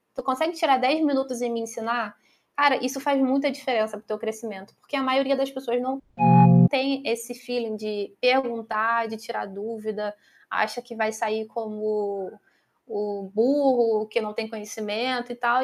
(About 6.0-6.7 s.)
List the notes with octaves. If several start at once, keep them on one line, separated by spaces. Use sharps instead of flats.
C3 F3 A#3 G#5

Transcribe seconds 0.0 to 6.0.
Tu consegue tirar 10 minutos e me ensinar? Cara, isso faz muita diferença para o teu crescimento, porque a maioria das pessoas não